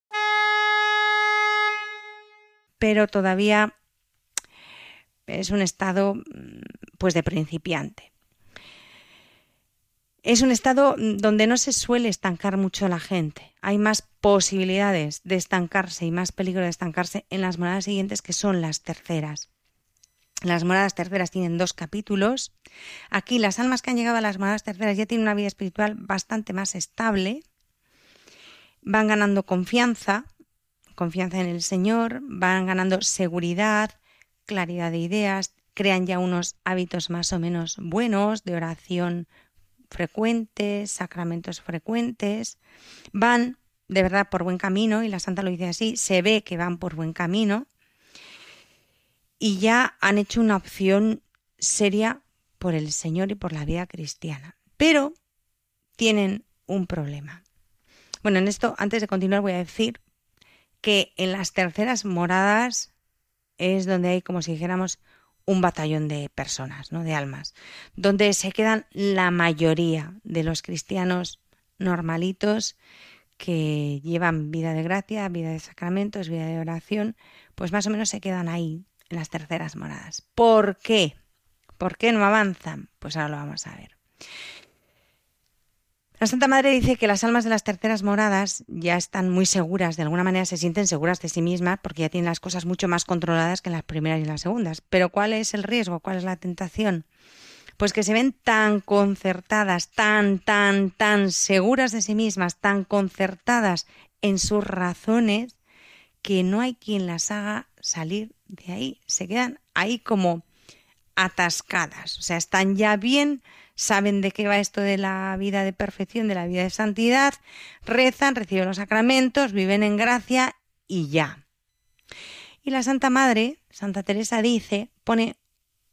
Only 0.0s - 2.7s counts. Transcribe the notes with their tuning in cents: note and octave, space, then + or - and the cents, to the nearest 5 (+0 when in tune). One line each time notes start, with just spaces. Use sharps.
G#4 +25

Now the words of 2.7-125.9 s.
pero todavía es un estado mm, pues de principiante. Es un estado mm, donde no se suele estancar mucho la gente. Hay más posibilidades de estancarse y más peligro de estancarse en las moradas siguientes que son las terceras. Las moradas terceras tienen dos capítulos. Aquí las almas que han llegado a las moradas terceras ya tienen una vida espiritual bastante más estable. Van ganando confianza, confianza en el Señor, van ganando seguridad, claridad de ideas, crean ya unos hábitos más o menos buenos de oración frecuentes, sacramentos frecuentes, van de verdad por buen camino, y la Santa lo dice así, se ve que van por buen camino, y ya han hecho una opción seria por el Señor y por la vida cristiana. Pero tienen un problema. Bueno, en esto, antes de continuar, voy a decir que en las terceras moradas es donde hay, como si dijéramos, un batallón de personas, ¿no? de almas, donde se quedan la mayoría de los cristianos normalitos que llevan vida de gracia, vida de sacramentos, vida de oración, pues más o menos se quedan ahí, en las terceras moradas. ¿Por qué? ¿Por qué no avanzan? Pues ahora lo vamos a ver. La Santa Madre dice que las almas de las terceras moradas ya están muy seguras, de alguna manera se sienten seguras de sí mismas porque ya tienen las cosas mucho más controladas que en las primeras y las segundas. Pero ¿cuál es el riesgo? ¿Cuál es la tentación? Pues que se ven tan concertadas, tan, tan, tan seguras de sí mismas, tan concertadas en sus razones, que no hay quien las haga salir de ahí, se quedan ahí como atascadas, o sea, están ya bien, saben de qué va esto de la vida de perfección, de la vida de santidad, rezan, reciben los sacramentos, viven en gracia y ya. Y la Santa Madre, Santa Teresa dice, pone,